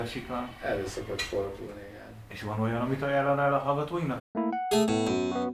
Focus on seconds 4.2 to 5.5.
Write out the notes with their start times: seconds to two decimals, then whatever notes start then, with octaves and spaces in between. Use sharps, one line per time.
4.35 A3 A#3 E4
4.53 F#5
4.71 A3 G#4
4.88 A2 B3
5.07 F#2
5.31 B3 F#4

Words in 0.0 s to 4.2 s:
esik a... elő szokott fordulni, igen. És van olyan, amit ajánlanál a hallgatóinknak?